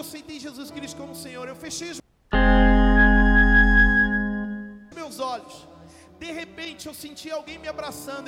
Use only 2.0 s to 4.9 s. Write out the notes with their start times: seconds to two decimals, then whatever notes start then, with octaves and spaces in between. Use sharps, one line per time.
2.33 F1 G#3 C4 G#6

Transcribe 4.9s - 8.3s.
meus olhos. De repente eu senti alguém me abraçando.